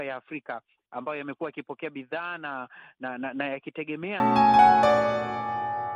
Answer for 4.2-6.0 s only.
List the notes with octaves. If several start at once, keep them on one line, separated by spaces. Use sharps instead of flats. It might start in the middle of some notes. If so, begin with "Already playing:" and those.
Already playing: B2 A3 C#4 A5
G#5
G#5
F#5
D5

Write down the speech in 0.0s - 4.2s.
ya Afrika ambayo yamekuwa yakipokea bidhaa na na, na, na yakitegemea